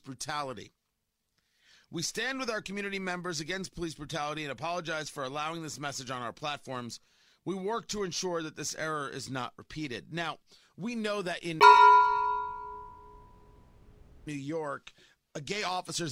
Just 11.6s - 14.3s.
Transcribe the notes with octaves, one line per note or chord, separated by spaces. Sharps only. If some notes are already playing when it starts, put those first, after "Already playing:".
G#4 A#5 B5 F6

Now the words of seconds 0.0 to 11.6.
brutality. We stand with our community members against police brutality and apologize for allowing this message on our platforms. We work to ensure that this error is not repeated. Now, we know that in